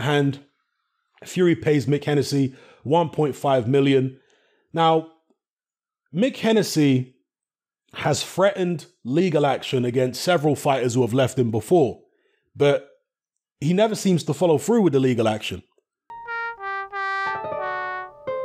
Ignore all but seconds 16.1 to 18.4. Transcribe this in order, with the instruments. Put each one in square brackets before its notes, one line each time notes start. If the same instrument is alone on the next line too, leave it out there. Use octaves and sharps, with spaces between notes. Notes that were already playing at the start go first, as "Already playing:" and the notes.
Already playing: [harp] A#5
[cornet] A#4
G4
G4
[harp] A5
E5
D#5
D5
[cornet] F#4
[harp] C5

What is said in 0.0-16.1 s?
hand. Fury pays Mick Hennessy 1.5 million. Now, Mick Hennessy has threatened legal action against several fighters who have left him before, but he never seems to follow through with the legal action.